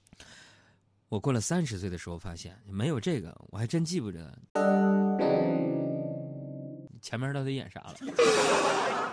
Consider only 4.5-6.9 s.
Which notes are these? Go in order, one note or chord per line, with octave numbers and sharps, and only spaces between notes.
G3 D4 A4 D#5 F#5
C#3 E3 F#3 C4 D4 D#4